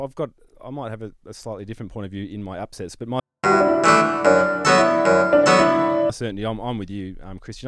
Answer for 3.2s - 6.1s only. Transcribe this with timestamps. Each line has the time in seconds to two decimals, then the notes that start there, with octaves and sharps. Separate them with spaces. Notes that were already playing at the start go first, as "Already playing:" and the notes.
3.44 G2 F#4
3.51 E4
3.60 D4
3.68 E4
3.84 E3 A3 D4
4.25 F#2 D4
4.65 F#3 B3 F#4 A4
4.78 E4
5.05 F#2
5.33 D4
5.46 F#3 B3 F#4 A4
5.59 E4